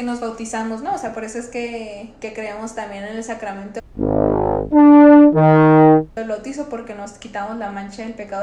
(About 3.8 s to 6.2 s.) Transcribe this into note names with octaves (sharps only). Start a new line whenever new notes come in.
G#1
D4
D#3